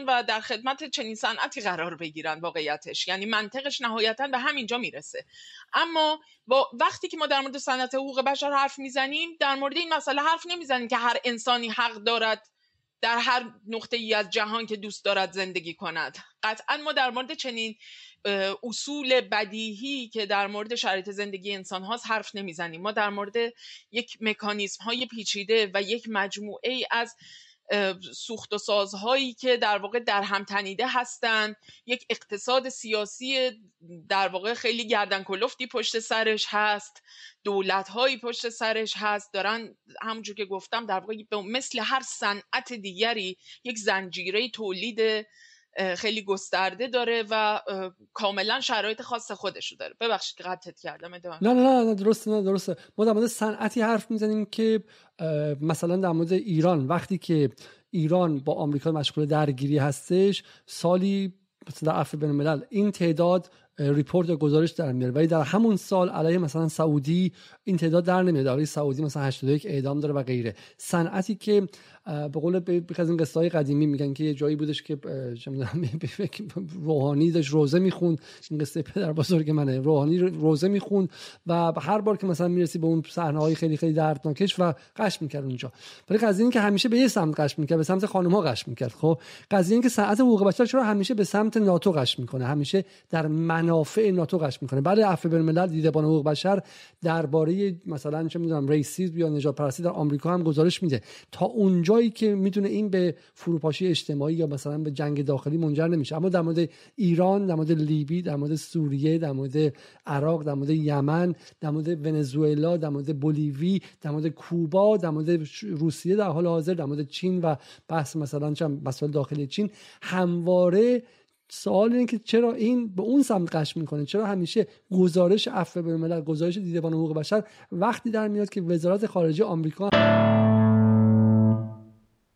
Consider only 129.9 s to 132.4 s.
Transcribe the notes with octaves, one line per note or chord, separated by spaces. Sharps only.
A2 D5 E5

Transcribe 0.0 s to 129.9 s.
و در خدمت چنین صنعتی قرار بگیرن واقعیتش. یعنی منطقش نهایتا به همینجا می‌رسه. اما با وقتی که ما در مورد صنعت حقوق بشر حرف می‌زنیم در مورد این مسئله حرف نمی‌زنیم که هر انسانی حق دارد در هر نقطه ای از جهان که دوست دارد زندگی کند. قطعا ما در مورد چنین اصول بدیهی که در مورد شرایط زندگی انسان هاست حرف نمی‌زنیم. ما در مورد یک مکانیزم های پیچیده و یک مجموعه ای از سوخت و سازهایی که در واقع در هم تنیده هستند یک اقتصاد سیاسی در واقع خیلی گردن کلفتی پشت سرش هست. دولت هایی پشت سرش هست. دارن همونجور که گفتم در واقع مثل هر صنعت دیگری یک زنجیره تولید خیلی گسترده داره و کاملا شرایط خاص خودشو داره. ببخشید که قطعت کردم نه نه نه درسته نه درسته. ما در مورد صنعتی حرف می‌زنیم که مثلا در مورد ایران. وقتی که ایران با آمریکا مشغول درگیری هستش سالی مثلا در عفو بین این تعداد ریپورت یا گزارش در میاره. ولی در همون سال علیه مثلا سعودی این تعداد در نمیاد. علیه سعودی مثلا 81 اعدام داره و غیره. صنعتی که به قول یک از این قصه های قدیمی میگن که یه جایی بودش که روحانی داشت روزه می‌خوند. این قصه پدر بزرگ منه. روحانی روزه می‌خوند و هر بار که مثلا می‌رسی به اون صحنه های خیلی خیلی دردناکش و قش می‌کرد اونجا. ولی قضیه این که همیشه به یه سمت قش می‌کرد به سمت خانم ها قش می‌کرد. خب قضیه این که ساعت حقوق بشر چرا همیشه به سمت ناتو قش می‌کنه؟ همیشه در منافع ناتو قش می‌کنه بعد عفو بین الملل دیدبان حقوق بشر درباره مثلا چه می‌دونم ریسیسم یا نجات پرستی در آمریکا هم گزارش میده تا اونجا جایی که می‌تونه این به فروپاشی اجتماعی یا مثلا به جنگ داخلی منجر نمیشه اما در مورد ایران در مورد لیبی در مورد سوریه در مورد عراق در مورد یمن در مورد ونزوئلا در مورد بولیوی در مورد کوبا در مورد روسیه در حال حاضر در مورد چین و بحث مثلا چند مسائل داخلی چین همواره سوال اینه که چرا این به اون سمت قش می‌کنه؟ چرا همیشه گزارش عفو بین الملل گزارش دیدبان حقوق بشر وقتی در میاد که وزارت خارجه آمریکا